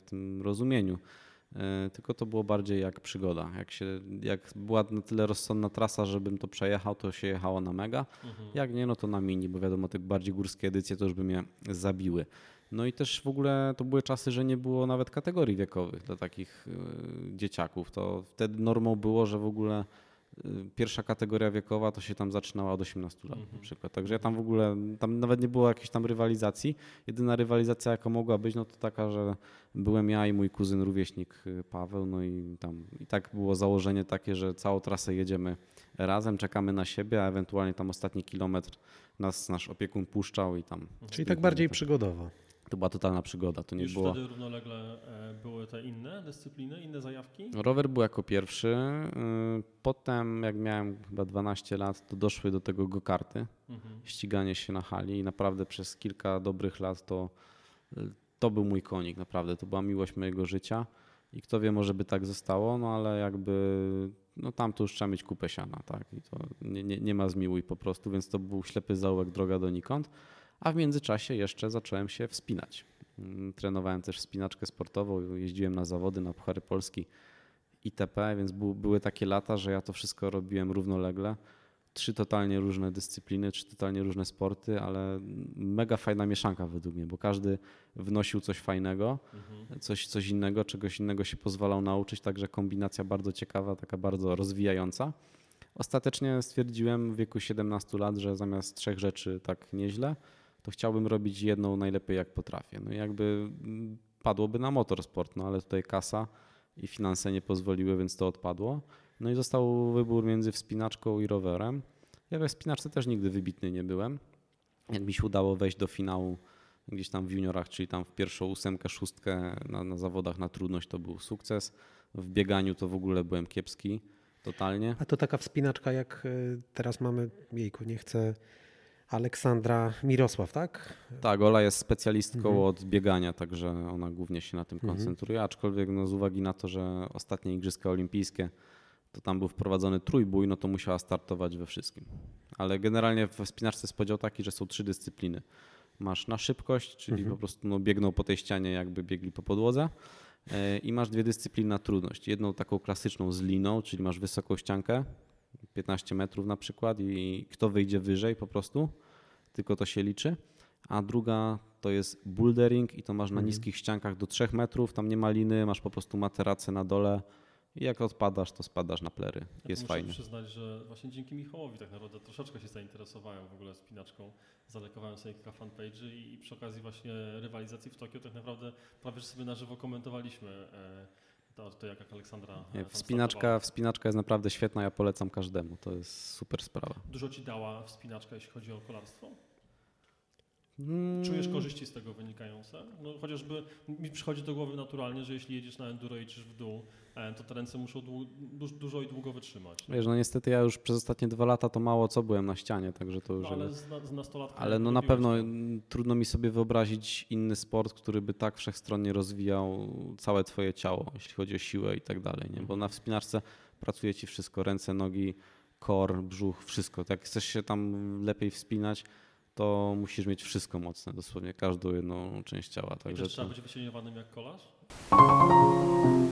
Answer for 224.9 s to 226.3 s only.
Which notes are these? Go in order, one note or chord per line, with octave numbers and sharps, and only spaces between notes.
C#6
C#3 C6
C#6
F3 C6
A#5
C#3
F3
C3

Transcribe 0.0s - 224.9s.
w tym rozumieniu. E, tylko to było bardziej jak przygoda. Jak, się, jak była na tyle rozsądna trasa, żebym to przejechał, to się jechało na mega. Mhm. Jak nie, no to na mini, bo wiadomo, te bardziej górskie edycje to już by mnie zabiły. No i też w ogóle to były czasy, że nie było nawet kategorii wiekowych dla takich e, dzieciaków. To wtedy normą było, że w ogóle pierwsza kategoria wiekowa to się tam zaczynała od 18 lat na przykład. Także ja tam w ogóle, tam nawet nie było jakiejś tam rywalizacji. Jedyna rywalizacja jaka mogła być, no to taka, że byłem ja i mój kuzyn rówieśnik y, Paweł, no i tam i tak było założenie takie, że całą trasę jedziemy razem, czekamy na siebie, a ewentualnie tam ostatni kilometr nas nasz opiekun puszczał i tam. Czyli tak bardziej przygodowo. To była totalna przygoda. To nie Już było... wtedy równolegle e, były te inne dyscypliny, inne zajawki? Rower był jako pierwszy. Y, potem, jak miałem chyba 12 lat, to doszły do tego go-karty, mhm. ściganie się na hali i naprawdę przez kilka dobrych lat to y, to był mój konik, naprawdę. To była miłość mojego życia i kto wie, może by tak zostało, no ale jakby no tam to już trzeba mieć kupę siana, tak? I to nie, nie, nie ma zmiłuj po prostu, więc to był ślepy zaułek, droga donikąd. A w międzyczasie jeszcze zacząłem się wspinać. Mm, Trenowałem też wspinaczkę sportową, jeździłem na zawody, na Puchary Polski itp., więc były takie lata, że ja to wszystko robiłem równolegle. Trzy totalnie różne dyscypliny, trzy totalnie różne sporty, ale mega fajna mieszanka według mnie, bo każdy wnosił coś fajnego, coś, coś innego, czegoś innego się pozwalał nauczyć, także kombinacja bardzo ciekawa, taka bardzo rozwijająca. Ostatecznie stwierdziłem w wieku 17 lat, że zamiast trzech rzeczy tak nieźle, to chciałbym robić jedną najlepiej jak potrafię. No i jakby mm, padłoby na motorsport, no ale tutaj kasa i finanse nie pozwoliły, więc to odpadło. No i został wybór między wspinaczką i rowerem. Ja we wspinaczce też nigdy wybitny nie byłem. Jak mi się udało wejść do finału gdzieś tam w juniorach, czyli tam w pierwszą ósemkę, szóstkę na, na zawodach na trudność to był sukces. W bieganiu to w ogóle byłem kiepski totalnie. A to taka wspinaczka jak y, teraz mamy, jejku, nie chcę, Aleksandra Mirosław, tak? Tak, Ola jest specjalistką od biegania, także ona głównie się na tym koncentruje, aczkolwiek no, z uwagi na to, że ostatnie Igrzyska Olimpijskie to tam był wprowadzony trójbój, no to musiała startować we wszystkim. Ale generalnie w spinaczce jest podział taki, że są trzy dyscypliny. Masz na szybkość, czyli po prostu no, biegną po tej ścianie, jakby biegli po podłodze. E, I masz dwie dyscypliny na trudność. Jedną taką klasyczną z liną, czyli masz wysoką ściankę, 15 metrów na przykład i kto wyjdzie wyżej po prostu, tylko to się liczy. A druga to jest bouldering i to masz na niskich ściankach do 3 metrów, tam nie ma liny, masz po prostu materacę na dole i jak odpadasz, to spadasz na plery. Ja Jest muszę fajnie. przyznać, że właśnie dzięki Michałowi tak naprawdę troszeczkę się zainteresowałem w ogóle spinaczką. Zalekowałem sobie kilka fanpage'y i, i przy okazji właśnie rywalizacji w Tokio tak naprawdę prawie że sobie na żywo komentowaliśmy e, to, to jak Aleksandra e, Nie, Wspinaczka, wspinaczka jest naprawdę świetna, ja polecam każdemu. To jest super sprawa. Dużo ci dała wspinaczka, jeśli chodzi o kolarstwo? Mm, Czujesz korzyści z tego wynikające? No, chociażby mi przychodzi do głowy naturalnie, że jeśli jedziesz na enduro i idziesz w dół, e, to te ręce muszą dużo i długo wytrzymać. Wiesz, no niestety ja już przez ostatnie dwa lata to mało co byłem na ścianie, także to już... No, ale z, na- z nastolatką Ale no na pewno to. mm, trudno mi sobie wyobrazić inny sport, który by tak wszechstronnie rozwijał całe twoje ciało, jeśli chodzi o siłę i tak dalej, nie? Bo na wspinaczce pracuje ci wszystko, ręce, nogi, kor, brzuch, wszystko. Jak chcesz się tam lepiej wspinać, to musisz mieć wszystko mocne, dosłownie każdą jedną część ciała. I Także też trzeba to, być wycieniowanym jak kolarz?